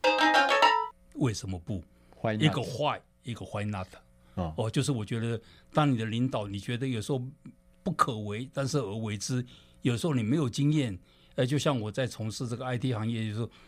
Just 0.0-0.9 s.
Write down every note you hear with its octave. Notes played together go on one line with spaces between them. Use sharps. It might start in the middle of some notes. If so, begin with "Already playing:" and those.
D#4 G#4 C5
C4 D#4 G#4
C4 C#4 F4 G5
A4 C#5 D#5
A4 A#5 B5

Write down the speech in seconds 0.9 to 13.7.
为什么不？一个坏，一个 why not？哦，哦，就是我觉得，当你的领导，你觉得有时候不可为，但是而为之；有时候你没有经验，呃，就像我在从事这个 IT 行业，就是